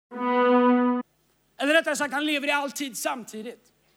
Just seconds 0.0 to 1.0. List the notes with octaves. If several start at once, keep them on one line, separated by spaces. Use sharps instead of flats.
B3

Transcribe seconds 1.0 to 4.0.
Eller rättare sagt, han lever i all tid samtidigt.